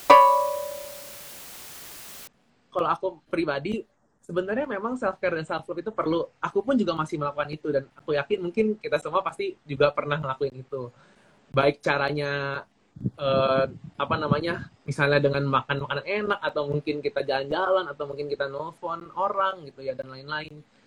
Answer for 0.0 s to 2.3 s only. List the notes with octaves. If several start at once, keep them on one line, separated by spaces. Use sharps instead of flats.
C#5 D5 B5